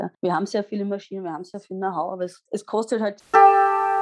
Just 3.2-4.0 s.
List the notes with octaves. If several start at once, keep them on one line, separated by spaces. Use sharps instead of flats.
G4 A4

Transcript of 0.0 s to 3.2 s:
Ja. Wir haben sehr viele Maschinen, wir haben sehr viel Know-how, aber es, es kostet halt